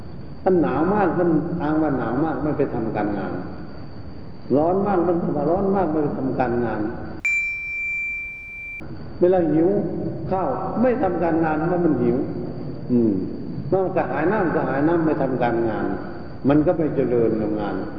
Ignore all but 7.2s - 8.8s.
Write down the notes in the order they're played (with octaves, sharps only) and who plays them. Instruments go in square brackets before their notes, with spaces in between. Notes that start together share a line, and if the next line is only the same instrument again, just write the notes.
[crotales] D7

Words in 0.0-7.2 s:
มันหนาวมากมันอ้างว่าหนาวมากไม่ไปทำการงานร้อนมากมันร้อนมากไม่ไปทำการงาน